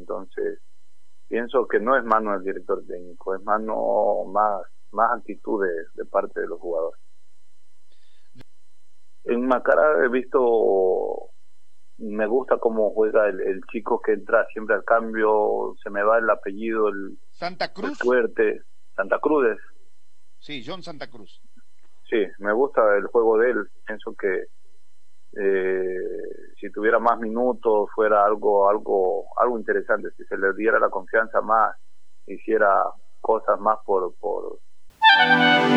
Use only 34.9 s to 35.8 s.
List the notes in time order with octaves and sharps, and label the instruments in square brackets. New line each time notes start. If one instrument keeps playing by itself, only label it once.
[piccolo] A5
[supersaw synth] E3 B3 D4 [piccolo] G5
[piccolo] F#5
G5
[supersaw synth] D3 G3 B3 D4 [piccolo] F#5